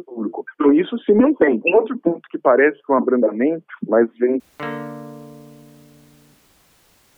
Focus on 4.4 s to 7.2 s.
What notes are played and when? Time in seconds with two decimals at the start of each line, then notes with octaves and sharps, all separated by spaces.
4.60 D3 A#3